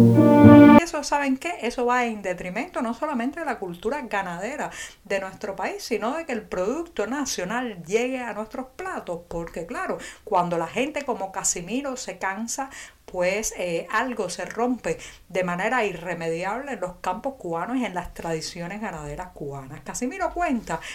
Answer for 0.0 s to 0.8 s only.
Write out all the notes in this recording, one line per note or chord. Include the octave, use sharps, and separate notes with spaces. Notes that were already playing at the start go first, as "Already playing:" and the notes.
Already playing: A#2 F#3 A#3
D4 D#4
A#2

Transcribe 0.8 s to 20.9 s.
eso, ¿saben qué? Eso va en detrimento no solamente de la cultura ganadera de nuestro país, sino de que el producto nacional llegue a nuestros platos. Porque claro, cuando la gente como Casimiro se cansa, pues eh, algo se rompe de manera irremediable en los campos cubanos y en las tradiciones ganaderas cubanas. Casimiro cuenta,